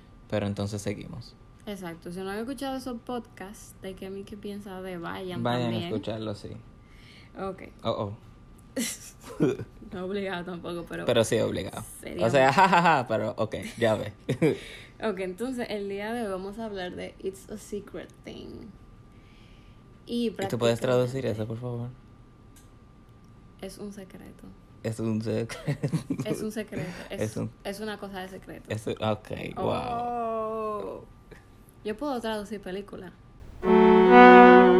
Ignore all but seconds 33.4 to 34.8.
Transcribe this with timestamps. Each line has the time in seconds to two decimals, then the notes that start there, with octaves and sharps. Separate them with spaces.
33.65 F#3 A3
34.09 B3